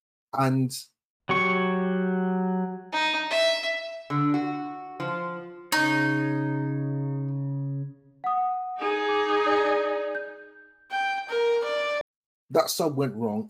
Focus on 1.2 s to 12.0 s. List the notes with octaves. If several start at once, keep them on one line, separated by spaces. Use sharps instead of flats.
F#3 G4 C#6
D#4
E5
D3
F#4
F3
C#3 D#4 C#5
F#5 D#6
D#4 G#4
D6
D5
G6
G5
A#4
D5